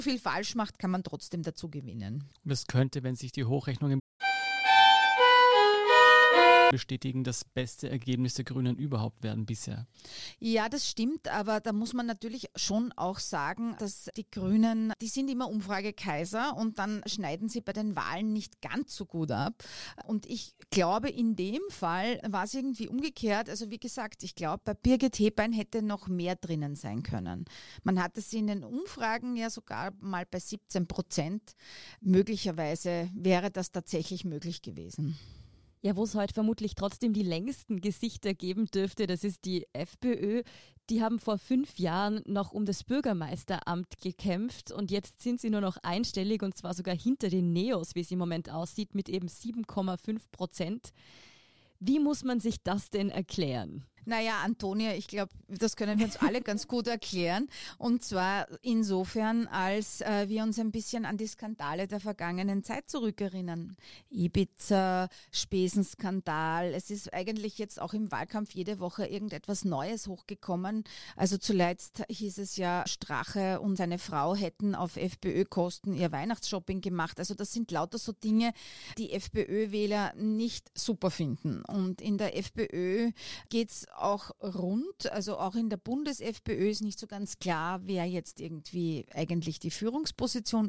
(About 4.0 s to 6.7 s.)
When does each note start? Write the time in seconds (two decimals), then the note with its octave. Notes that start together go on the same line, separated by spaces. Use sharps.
4.22 G5
4.65 G5 A5
5.18 B4
5.53 G#4
5.86 B4 D#5
6.33 F4 B4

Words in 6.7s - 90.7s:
bestätigen, das beste Ergebnis der Grünen überhaupt werden bisher. Ja, das stimmt, aber da muss man natürlich schon auch sagen, dass die Grünen, die sind immer Umfragekaiser und dann schneiden sie bei den Wahlen nicht ganz so gut ab. Und ich glaube, in dem Fall Fall war es irgendwie umgekehrt. Also wie gesagt, ich glaube, bei Birgit Hebein hätte noch mehr drinnen sein können. Man hatte sie in den Umfragen ja sogar mal bei 17 Prozent. Möglicherweise wäre das tatsächlich möglich gewesen. Ja, wo es heute vermutlich trotzdem die längsten Gesichter geben dürfte, das ist die FPÖ. Die haben vor fünf Jahren noch um das Bürgermeisteramt gekämpft und jetzt sind sie nur noch einstellig und zwar sogar hinter den Neos, wie es im Moment aussieht, mit eben 7,5 Prozent. Wie muss man sich das denn erklären? Naja, Antonia, ich glaube, das können wir uns alle ganz gut erklären. Und zwar insofern, als äh, wir uns ein bisschen an die Skandale der vergangenen Zeit zurückerinnern. Ibiza, Spesenskandal. Es ist eigentlich jetzt auch im Wahlkampf jede Woche irgendetwas Neues hochgekommen. Also zuletzt hieß es ja, Strache und seine Frau hätten auf FPÖ-Kosten ihr Weihnachtsshopping gemacht. Also das sind lauter so Dinge, die FPÖ-Wähler nicht super finden. Und in der FPÖ geht's auch rund. Also auch in der Bundes-FPÖ ist nicht so ganz klar, wer jetzt irgendwie eigentlich die Führungsposition